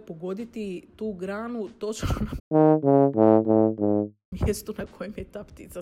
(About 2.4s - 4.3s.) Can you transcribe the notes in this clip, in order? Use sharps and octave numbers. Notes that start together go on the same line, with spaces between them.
D#3
C#3
A2
A2
G#2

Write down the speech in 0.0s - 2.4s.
pogoditi tu granu točno na